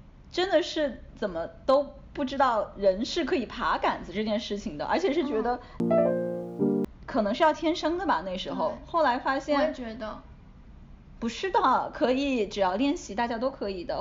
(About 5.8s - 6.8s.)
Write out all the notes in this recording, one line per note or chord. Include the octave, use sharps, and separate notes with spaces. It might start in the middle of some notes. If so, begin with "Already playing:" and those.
Already playing: A#2 F3 A#3 D4
E5
D5
C5
D3 G3 A#3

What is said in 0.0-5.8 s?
真的是怎么都不知道人是可以爬杆子这件事情的，而且是觉得嗯